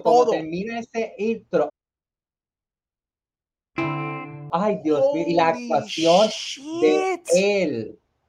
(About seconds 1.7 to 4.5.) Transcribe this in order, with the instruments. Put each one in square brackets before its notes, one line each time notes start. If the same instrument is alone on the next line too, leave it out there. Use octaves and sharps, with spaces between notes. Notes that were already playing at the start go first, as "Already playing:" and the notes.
[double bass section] D3 [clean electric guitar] C4 [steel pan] E4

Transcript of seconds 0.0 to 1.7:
como termina ese intro.